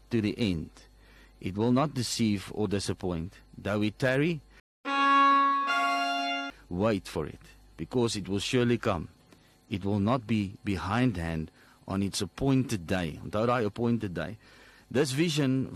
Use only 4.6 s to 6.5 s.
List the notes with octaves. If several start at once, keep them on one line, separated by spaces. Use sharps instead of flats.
C#4
C#4 F5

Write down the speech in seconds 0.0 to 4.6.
to the end. It will not deceive or disappoint. Though it tarry,